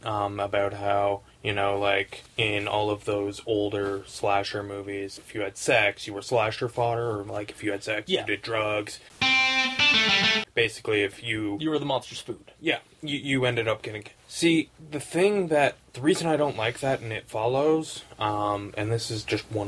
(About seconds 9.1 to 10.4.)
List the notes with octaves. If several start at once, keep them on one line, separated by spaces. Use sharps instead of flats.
C4
D4
A3
G3
A3